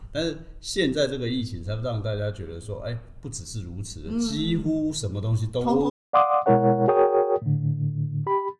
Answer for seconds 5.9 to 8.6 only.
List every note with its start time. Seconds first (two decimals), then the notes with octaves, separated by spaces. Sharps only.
6.13 D5 F5 F#5 C6 D6 D#6
6.46 B2 G#3 E4 A#4 C#5 F#5
6.88 F#4 G#4 A#4 C#5 G5 D#6
7.42 A2 D3
8.27 G4 B5